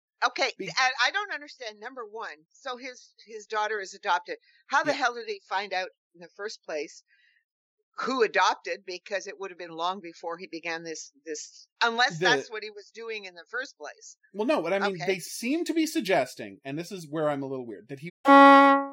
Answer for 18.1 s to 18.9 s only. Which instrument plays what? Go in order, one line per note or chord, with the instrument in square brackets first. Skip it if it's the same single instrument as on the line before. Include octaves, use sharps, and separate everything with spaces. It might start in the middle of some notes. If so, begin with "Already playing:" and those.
[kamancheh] C#4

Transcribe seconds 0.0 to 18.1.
Okay, Be- I don't understand. Number one, so his his daughter is adopted. How the Yeah. hell did he find out in the first place who adopted? Because it would have been long before he began this this, unless The- that's what he was doing in the first place. Well, no, but I mean, Okay. they seem to be suggesting, and this is where I'm a little weird, that he